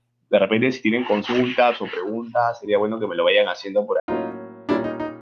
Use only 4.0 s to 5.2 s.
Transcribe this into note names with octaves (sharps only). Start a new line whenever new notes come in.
A2 F#3 A#3 C#4 D#4 F4
A#2 G3 A#3 C#4 D4 E4
D#4
D#4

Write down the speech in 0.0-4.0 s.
De repente, si tienen consultas o preguntas, sería bueno que me lo vayan haciendo por